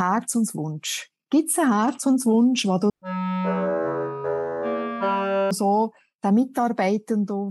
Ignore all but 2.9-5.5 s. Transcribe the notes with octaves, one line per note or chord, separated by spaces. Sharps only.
F#3
E2
C#3
E2
A#3
G3